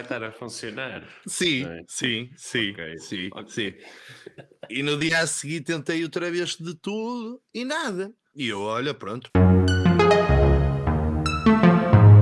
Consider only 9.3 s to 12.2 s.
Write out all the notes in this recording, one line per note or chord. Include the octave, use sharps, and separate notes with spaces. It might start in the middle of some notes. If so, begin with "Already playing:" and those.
F#2
F#6
F3
G#4
D#5
C#2
C#2
D#2
E6
A3
F3
G#2